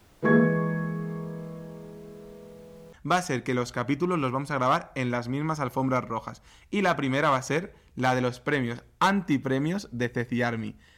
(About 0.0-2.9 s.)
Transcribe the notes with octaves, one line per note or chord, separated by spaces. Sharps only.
E3 G#3 A#3 G#4 C#6 G#6